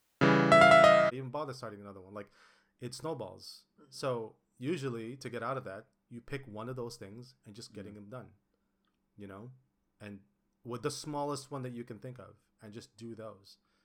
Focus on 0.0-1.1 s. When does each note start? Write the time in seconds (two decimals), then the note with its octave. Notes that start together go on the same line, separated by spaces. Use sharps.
0.21 C#3 E3 G3
0.52 E5
0.61 F5
0.71 E5
0.84 D#5